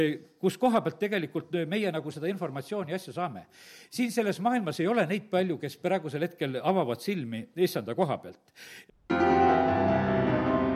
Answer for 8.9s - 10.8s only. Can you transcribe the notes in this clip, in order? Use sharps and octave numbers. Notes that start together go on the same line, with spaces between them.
F2 F4
G4
F2 F#4
F#4
E3 E4
G2
C2
B2
F2 D#4
C3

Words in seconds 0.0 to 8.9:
kus koha pealt tegelikult meie nagu seda informatsiooni, asja saame. siin selles maailmas ei ole neid palju, kes praegusel hetkel avavad silmi issanda koha pealt.